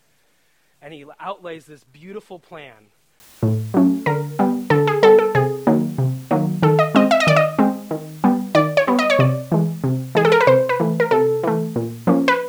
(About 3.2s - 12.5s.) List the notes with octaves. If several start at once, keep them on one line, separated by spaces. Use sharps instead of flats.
A2
F#3 A3 C#4
D3 A#4
G3 B3
D3 A4
G#4
G3 B3 A4
A4
C3 G#4
D#3 F#3 A#3
C3
D#3 F#3 A#3
D#3 A4
D#5
G#3 C4 D#5
E5
D#5
D#3 D5
D#5
G#3 C4
D#3
G3 B3
D#3 D5
C#5
G3 B3
D#5
C#5
C3 D5
E3 G#3
C3
E3 G#3 G#4
A4
A#4
B4
C3 C5
B4
E3 A3
A#4
C3 A4
E3 A3
A#2
F3 A#3 C#4
B4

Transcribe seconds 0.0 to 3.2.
And He outlays this beautiful plan